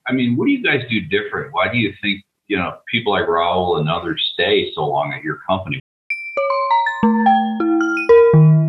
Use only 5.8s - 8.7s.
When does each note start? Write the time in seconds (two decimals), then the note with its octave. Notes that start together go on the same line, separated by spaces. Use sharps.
6.10 D7
6.37 C#5
6.50 C6
6.71 A#5
6.86 A6
7.03 A3
7.26 G5
7.60 E4
7.81 F6
7.97 D#7
8.09 A#4
8.33 D#3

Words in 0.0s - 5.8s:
I mean, what do you guys do different? Why do you think you know people like Raul and others stay so long at your company?